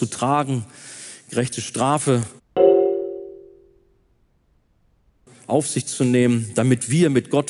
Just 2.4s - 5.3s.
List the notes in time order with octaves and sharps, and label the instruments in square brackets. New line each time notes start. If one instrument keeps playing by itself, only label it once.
[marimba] F4 G4 A#4 C5 C#5 F#5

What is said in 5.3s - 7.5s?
auf sich zu nehmen, damit wir mit Gott